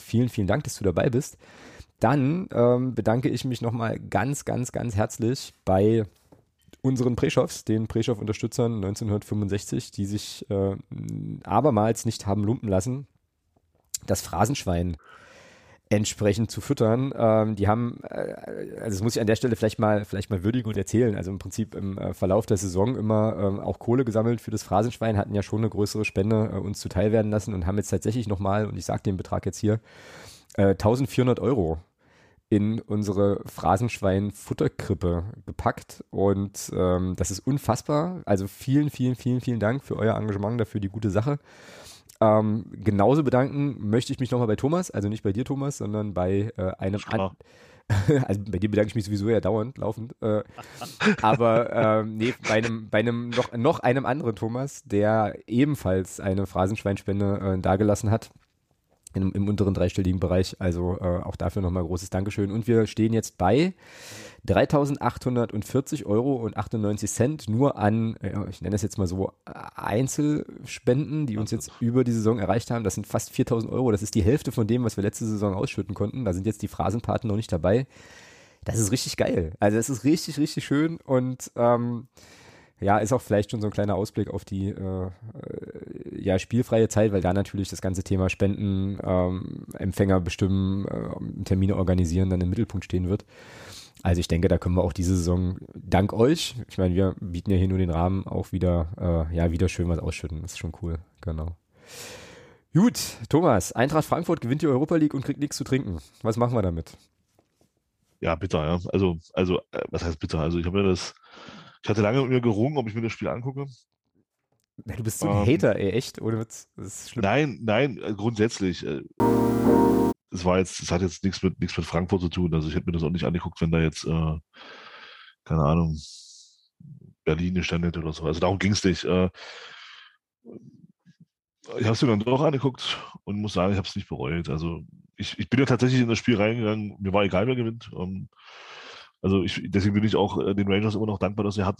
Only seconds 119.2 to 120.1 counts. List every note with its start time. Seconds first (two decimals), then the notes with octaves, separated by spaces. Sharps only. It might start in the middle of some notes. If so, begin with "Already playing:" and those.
Already playing: C2 A#2 G3 A#3 D#4
119.65 C2 A#2 G3 A#3 D#4